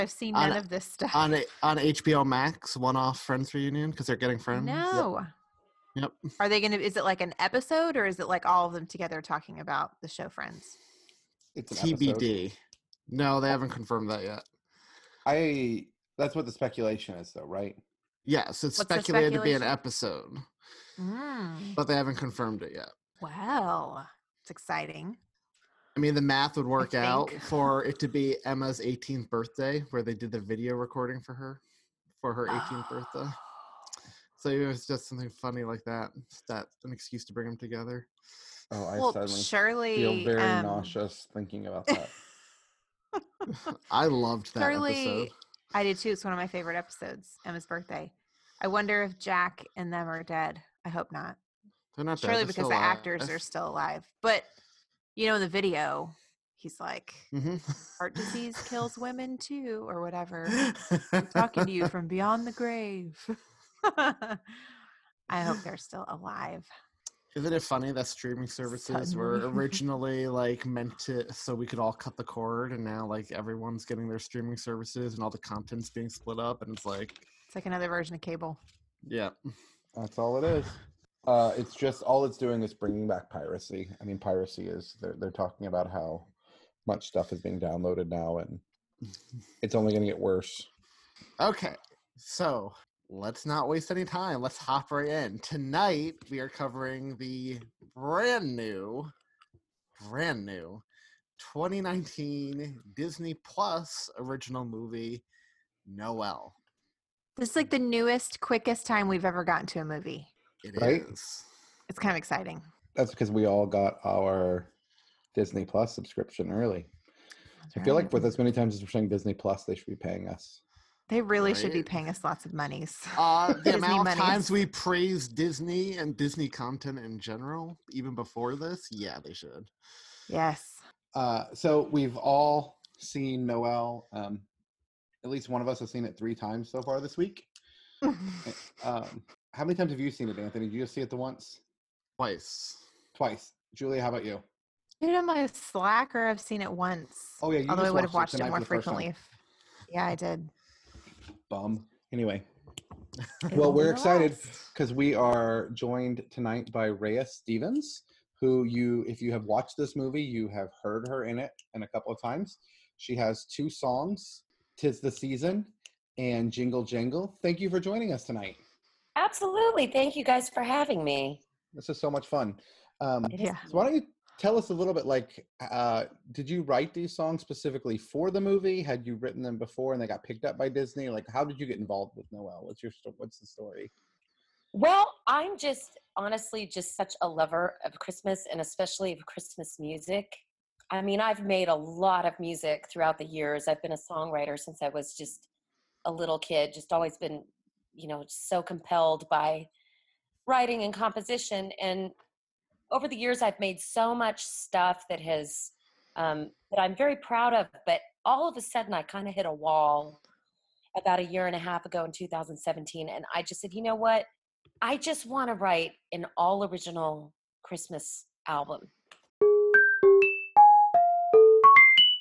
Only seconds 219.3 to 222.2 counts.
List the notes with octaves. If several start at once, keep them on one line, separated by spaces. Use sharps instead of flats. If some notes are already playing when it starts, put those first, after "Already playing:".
G#4
G6
G4
E7
G#5
F5
A4
C#6
C7
F#7